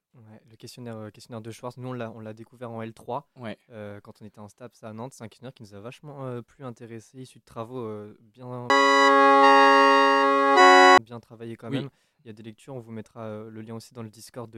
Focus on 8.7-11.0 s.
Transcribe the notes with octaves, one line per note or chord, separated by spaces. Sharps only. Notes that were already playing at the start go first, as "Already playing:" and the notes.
Already playing: C#4 G#4 B5
A#5
C#4 F#4 B5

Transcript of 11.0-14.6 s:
bien travaillés quand Oui. même. Il y a des lectures, on vous mettra le lien aussi dans le Discord de